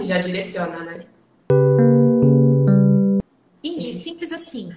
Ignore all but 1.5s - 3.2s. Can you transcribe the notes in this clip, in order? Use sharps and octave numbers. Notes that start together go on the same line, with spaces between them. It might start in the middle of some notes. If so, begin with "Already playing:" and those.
Already playing: C#3 G4 B4
A#3
C#3
G3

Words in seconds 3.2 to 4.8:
Indy, simples assim.